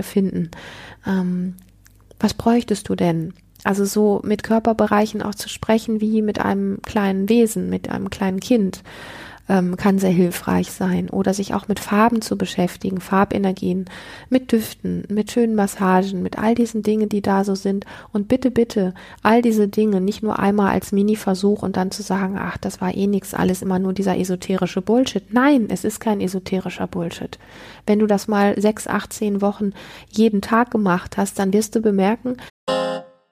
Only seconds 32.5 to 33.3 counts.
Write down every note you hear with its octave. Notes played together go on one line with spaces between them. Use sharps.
F3 G#3 C4 F4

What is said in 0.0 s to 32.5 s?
finden. Ähm, was bräuchtest du denn? Also so mit Körperbereichen auch zu sprechen wie mit einem kleinen Wesen, mit einem kleinen Kind ähm, kann sehr hilfreich sein. Oder sich auch mit Farben zu beschäftigen, Farbenergien, mit Düften, mit schönen Massagen, mit all diesen Dingen, die da so sind. Und bitte, bitte, all diese Dinge nicht nur einmal als Mini-Versuch und dann zu sagen, ach, das war eh nix, alles immer nur dieser esoterische Bullshit. Nein, es ist kein esoterischer Bullshit. Wenn du das mal sechs, acht, zehn Wochen jeden Tag gemacht hast, dann wirst du bemerken,